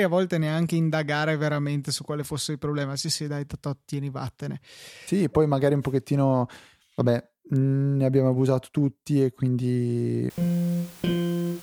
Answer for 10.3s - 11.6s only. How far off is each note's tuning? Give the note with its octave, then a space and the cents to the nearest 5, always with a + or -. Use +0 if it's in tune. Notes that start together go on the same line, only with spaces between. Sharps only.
F3 -15
F3 -20